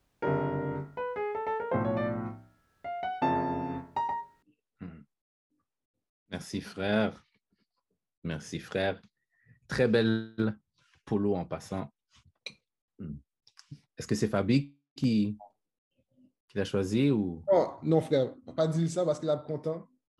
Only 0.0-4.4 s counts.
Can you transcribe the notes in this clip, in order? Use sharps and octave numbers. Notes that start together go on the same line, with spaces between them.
F#1 F2 D3 G3 A#4
B4
G#4
A4
A4
A#4
B1 A2 F3 C5
C#5
D5
F5
F#5
F#1 F2 C#3 F3 A5
A#5
A#5